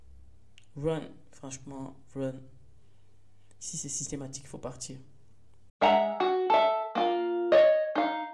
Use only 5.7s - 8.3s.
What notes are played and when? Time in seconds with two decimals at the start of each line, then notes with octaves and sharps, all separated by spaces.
5.81 G#3 E5 F#5 A#5
6.20 F#4
6.50 A4 E5
6.95 A#3 F4
7.52 C#5 D#5
7.95 D#4 F5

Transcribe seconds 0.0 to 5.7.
Run, franchement, run. Si c'est systématique, il faut partir.